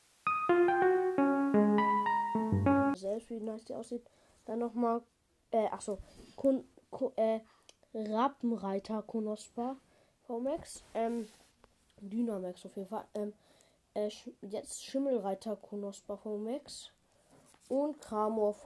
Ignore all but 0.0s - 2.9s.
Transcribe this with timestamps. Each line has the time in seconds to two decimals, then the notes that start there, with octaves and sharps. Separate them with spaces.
0.27 D#6
0.49 F4
0.68 G5
0.82 F#4
1.18 C#4
1.54 G#3
1.78 B5
2.06 A#5
2.35 A3
2.52 G2
2.66 C#4